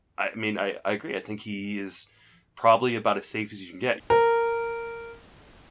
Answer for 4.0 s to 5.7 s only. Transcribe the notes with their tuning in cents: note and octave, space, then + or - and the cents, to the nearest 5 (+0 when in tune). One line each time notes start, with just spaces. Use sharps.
A#4 -10